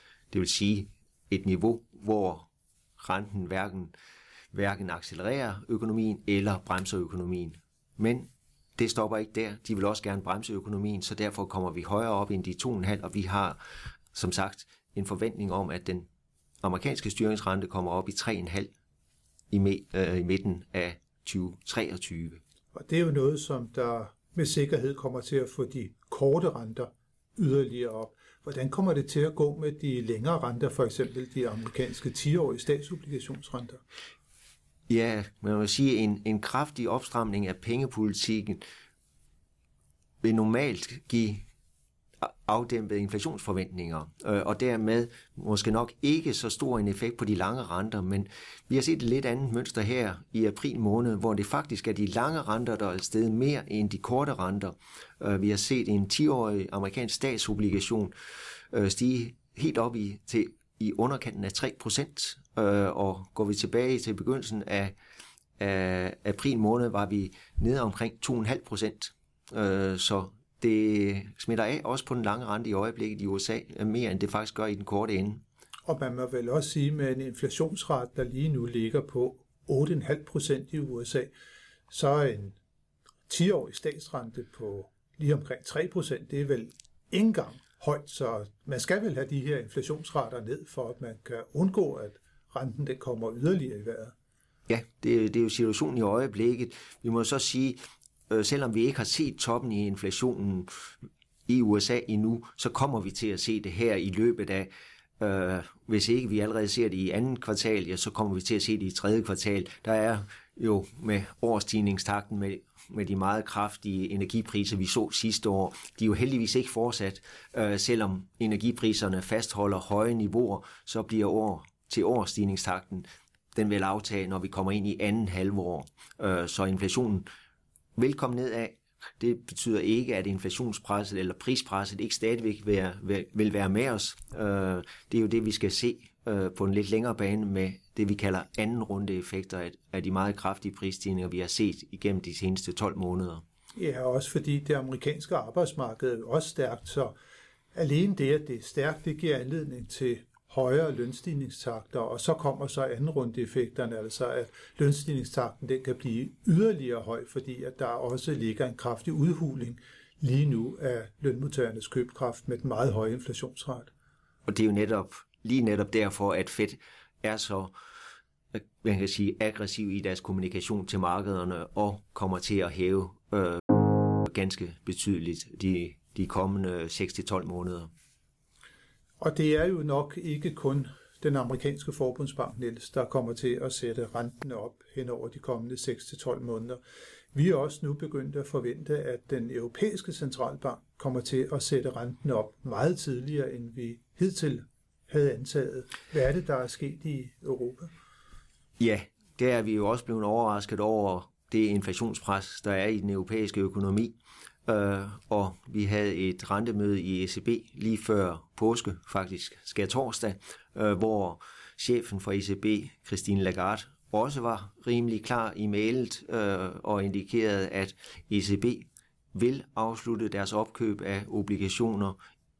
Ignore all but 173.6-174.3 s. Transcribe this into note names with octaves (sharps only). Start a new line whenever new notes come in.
G#2 D#3 G#3 C4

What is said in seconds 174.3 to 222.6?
ganske betydeligt de, de kommende 6-12 måneder. Og det er jo nok ikke kun den amerikanske forbundsbank, Niels, der kommer til at sætte renten op hen over de kommende 6-12 måneder. Vi er også nu begyndt at forvente, at den europæiske centralbank kommer til at sætte renten op meget tidligere, end vi hidtil havde antaget. Hvad er det, der er sket i Europa? Ja, der er vi jo også blevet overrasket over det inflationspres, der er i den europæiske økonomi. Øh, og vi havde et rentemøde i ECB lige før påske, faktisk skær torsdag, øh, hvor chefen for ECB, Christine Lagarde, også var rimelig klar i mailet øh, og indikerede, at ECB vil afslutte deres opkøb af obligationer